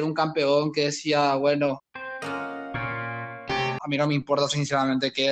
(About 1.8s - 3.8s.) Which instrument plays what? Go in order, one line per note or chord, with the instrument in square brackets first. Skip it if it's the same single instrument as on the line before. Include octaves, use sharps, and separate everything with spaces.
[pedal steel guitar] C4 C5
[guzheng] A#3 C#4 F4 [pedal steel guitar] D#5 F5 F#5
[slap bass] A#2 [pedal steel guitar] C#5 F5 C#6
[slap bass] C3 [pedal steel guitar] G#3 A3 C#5 [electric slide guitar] G4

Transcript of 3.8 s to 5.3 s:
a mí no me importa sinceramente qué